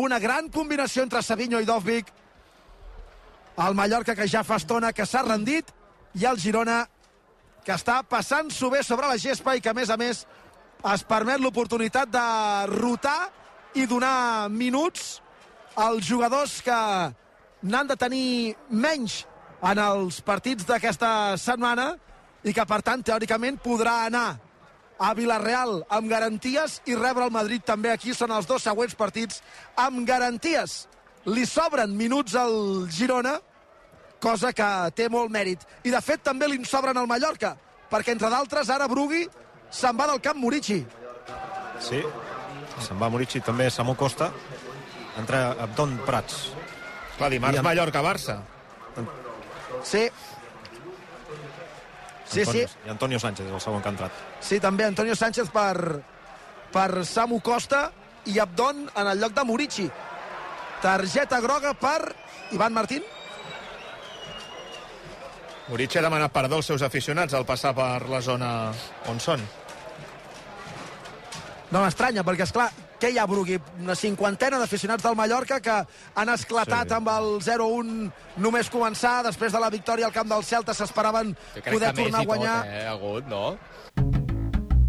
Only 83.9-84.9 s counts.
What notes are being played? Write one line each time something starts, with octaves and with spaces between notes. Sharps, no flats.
D#1 C#3
C#3 B3
A1
G#3 D4
B1